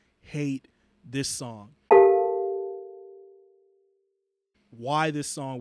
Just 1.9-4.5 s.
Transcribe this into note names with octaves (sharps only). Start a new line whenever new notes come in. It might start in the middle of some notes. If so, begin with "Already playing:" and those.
G4 A4 A#4 F5 A5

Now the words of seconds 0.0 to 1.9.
hate this song.